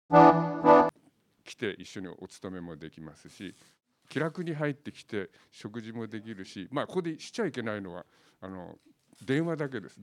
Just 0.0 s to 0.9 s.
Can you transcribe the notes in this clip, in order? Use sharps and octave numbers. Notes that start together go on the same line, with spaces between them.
E3 B3 D4
E3 B3 D4